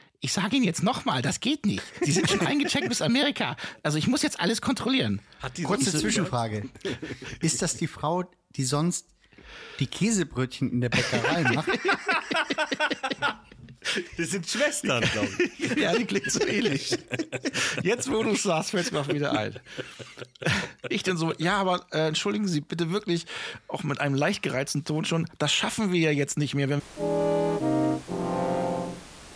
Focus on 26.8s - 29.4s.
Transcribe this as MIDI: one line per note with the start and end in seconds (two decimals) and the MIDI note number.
26.98 27.57 52
26.98 27.57 56
26.98 27.57 62
26.98 27.57 68
26.98 27.57 74
27.59 27.94 48
27.59 27.94 58
27.59 27.94 63
28.09 28.95 35
28.09 28.95 43
28.09 28.95 48
28.09 28.95 53